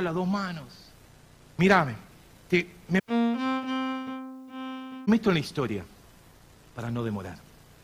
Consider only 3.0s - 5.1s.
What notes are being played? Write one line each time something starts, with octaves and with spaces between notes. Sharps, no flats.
A#3
C4
C4
C4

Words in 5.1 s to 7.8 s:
meto en la historia para no demorar.